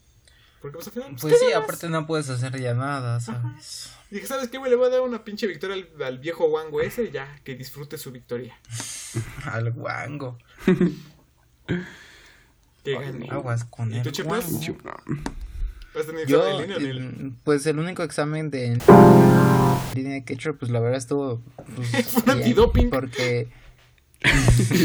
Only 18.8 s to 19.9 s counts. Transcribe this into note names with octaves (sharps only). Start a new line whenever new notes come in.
G#2 C3 F3 G3 G#3 F4